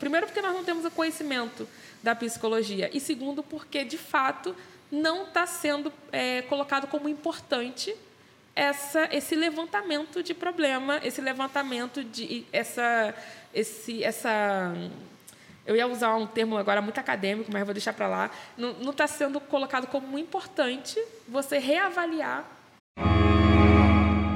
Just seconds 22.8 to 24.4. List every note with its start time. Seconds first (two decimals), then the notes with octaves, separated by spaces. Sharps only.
22.98 E2 G#2 G#4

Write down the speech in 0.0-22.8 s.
Primeiro, porque nós não temos o conhecimento da psicologia. E segundo, porque, de fato, não está sendo é, colocado como importante essa, esse levantamento de problema, esse levantamento de essa, esse, essa eu ia usar um termo agora muito acadêmico, mas vou deixar para lá. Não está sendo colocado como importante você reavaliar